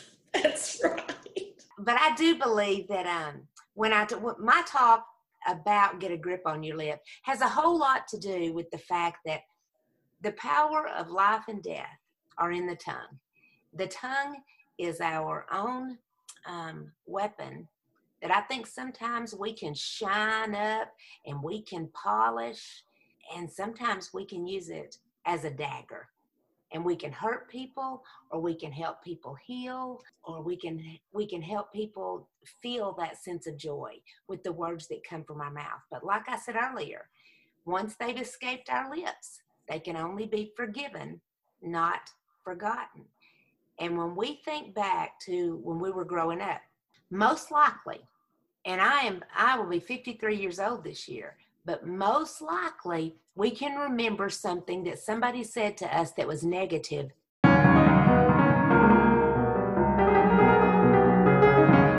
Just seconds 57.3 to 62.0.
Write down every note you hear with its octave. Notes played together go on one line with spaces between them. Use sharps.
D#2 C#4
D#2
D#4
D#2
D#2 B3
D#3
C#4
D#3
C#2 A#3
G#3
C#2 A#3
C#2
B2
G3
C#2
G3 G4
G#4
G4
B1
A#4
B2 G#4
A#4
B1 G#4
B2
G4
B1
C#3 G#4
G#4
C#3
D#4
D#2 C#4